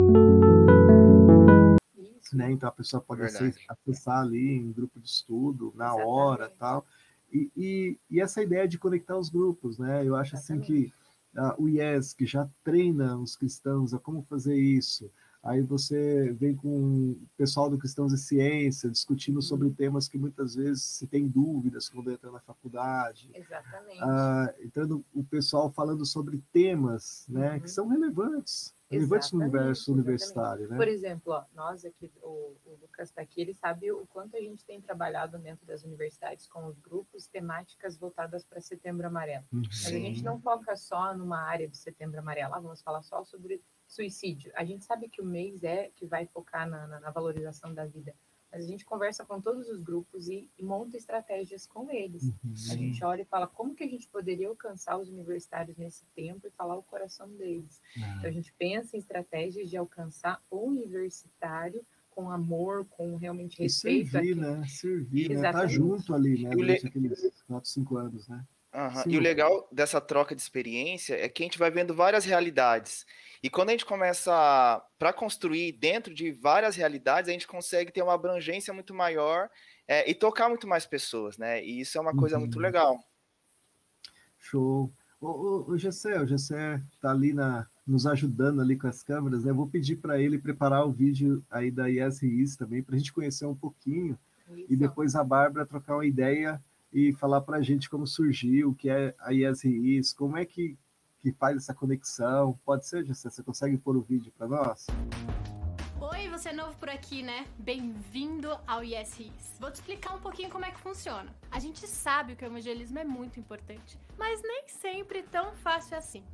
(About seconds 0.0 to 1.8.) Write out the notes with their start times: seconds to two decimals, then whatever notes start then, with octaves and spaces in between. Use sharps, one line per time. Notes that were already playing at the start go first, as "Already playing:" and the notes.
Already playing: F#2 F#4
0.09 A3
0.15 A4
0.28 F#2
0.42 A4
0.48 E3
0.68 F#2 B4
0.89 A3
1.09 F#2
1.28 E3
1.48 G#3 B4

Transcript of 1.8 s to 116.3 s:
Isso. né? Então a pessoa pode acessar, acessar, ali em grupo de estudo, na Exatamente. hora tal. E, e, e, essa ideia de conectar os grupos, né? Eu acho Exatamente. assim que uh, o IES, que já treina os cristãos a como fazer isso, Aí você vem com o pessoal do Cristãos e Ciência discutindo sobre temas que muitas vezes se tem dúvidas quando entra na faculdade. Exatamente. Ah, entrando o pessoal falando sobre temas né, uhum. que são relevantes. Relevantes no universo universitário. Né? Por exemplo, ó, nós aqui, o, o Lucas está aqui, ele sabe o quanto a gente tem trabalhado dentro das universidades com os grupos temáticas voltadas para Setembro Amarelo. Uhum. Mas a gente não foca só numa área de Setembro Amarelo, ah, vamos falar só sobre suicídio. A gente sabe que o mês é que vai focar na, na, na valorização da vida, mas a gente conversa com todos os grupos e, e monta estratégias com eles. Uhum. A gente olha e fala como que a gente poderia alcançar os universitários nesse tempo e falar o coração deles. Uhum. Então a gente pensa em estratégias de alcançar o universitário com amor, com realmente respeito. E servir, né? Servir, né? Tá junto ali, né? Durante aqueles 4, 5 anos, né? Uhum. E o legal dessa troca de experiência é que a gente vai vendo várias realidades. E quando a gente começa para construir dentro de várias realidades, a gente consegue ter uma abrangência muito maior é, e tocar muito mais pessoas, né? E isso é uma coisa uhum. muito legal. Show. O, o, o Gessé, o Gessé tá ali na, nos ajudando ali com as câmeras, né? vou pedir para ele preparar o vídeo aí da ISRIS também, para a gente conhecer um pouquinho. Isso. E depois a Bárbara trocar uma ideia e falar para a gente como surgiu, o que é a ISRIS, como é que, que faz essa conexão. Pode ser, José? Você consegue pôr o vídeo para nós? Você é novo por aqui, né? Bem-vindo ao Yes His. Vou te explicar um pouquinho como é que funciona. A gente sabe que o evangelismo é muito importante, mas nem sempre tão fácil assim.